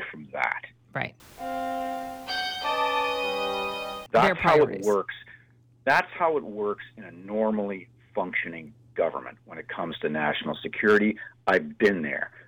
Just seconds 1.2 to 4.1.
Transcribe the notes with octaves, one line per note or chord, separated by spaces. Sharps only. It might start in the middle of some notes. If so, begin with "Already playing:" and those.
C4 F5
F#5 G6
C#4 B4 D#5 A5 D6
G3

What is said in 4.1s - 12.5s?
That's how it works. That's how it works in a normally functioning government when it comes to national security. I've been there.